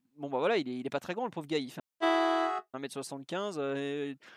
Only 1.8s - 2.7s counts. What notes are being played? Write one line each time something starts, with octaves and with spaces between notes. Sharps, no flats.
E4 F#4 G#4 E5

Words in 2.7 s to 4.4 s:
1m75, euh,